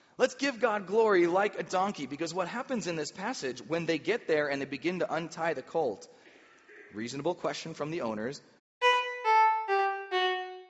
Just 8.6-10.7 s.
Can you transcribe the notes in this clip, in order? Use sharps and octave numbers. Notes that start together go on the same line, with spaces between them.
B4
A4
G4
F#4